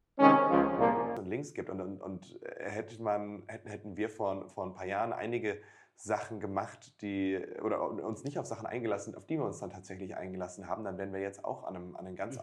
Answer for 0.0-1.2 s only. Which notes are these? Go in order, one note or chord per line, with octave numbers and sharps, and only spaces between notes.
C3 D#3 G#3 C#4
C#2 C#3 F3
C2 A#2 F3 A#3